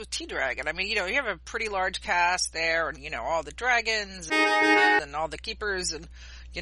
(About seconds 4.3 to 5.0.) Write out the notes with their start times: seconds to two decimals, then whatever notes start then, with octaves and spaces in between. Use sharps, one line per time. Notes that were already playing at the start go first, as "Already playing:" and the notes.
4.31 D#4 G#4
4.46 D#4
4.61 D#4 G#4
4.76 F#4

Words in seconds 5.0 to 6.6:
and all the keepers and, you